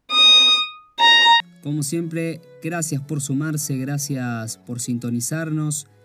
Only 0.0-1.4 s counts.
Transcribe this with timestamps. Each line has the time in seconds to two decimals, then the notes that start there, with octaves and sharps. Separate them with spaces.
0.12 D#6
1.00 A#5